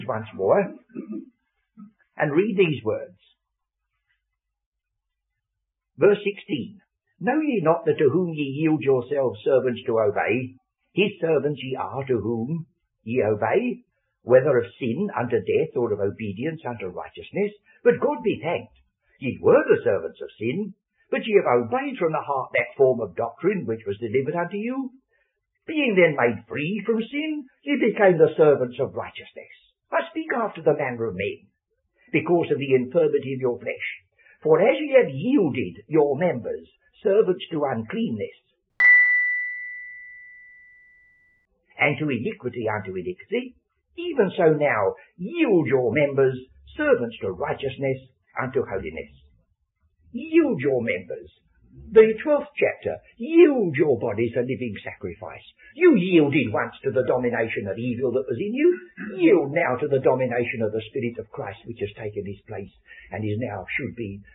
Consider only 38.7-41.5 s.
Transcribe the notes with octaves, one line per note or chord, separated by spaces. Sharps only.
B6 C7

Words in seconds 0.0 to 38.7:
once more and read these words. Verse 16. Know ye not that to whom ye yield yourselves servants to obey, his servants ye are to whom ye obey, whether of sin unto death or of obedience unto righteousness. But God be thanked, ye were the servants of sin, but ye have obeyed from the heart that form of doctrine which was delivered unto you. Being then made free from sin, ye became the servants of righteousness. I speak after the manner of men, because of the infirmity of your flesh. For as ye have yielded your members servants to uncleanness,